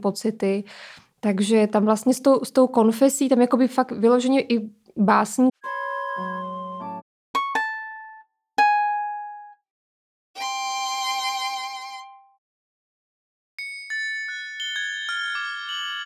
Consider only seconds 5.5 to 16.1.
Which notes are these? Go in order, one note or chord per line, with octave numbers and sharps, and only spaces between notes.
B4 C#5 A5 B5 C6 G#6
G#2 F#3
A2 C#4 A5 D6
C#6
A5
G#5
G5 C6
C#7
A6
F#6
G7
G#6
F6
D6
F#7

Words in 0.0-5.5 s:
pocity. Takže tam vlastně s tou, s tou konfesí, tam jako by fakt vyloženě i básní,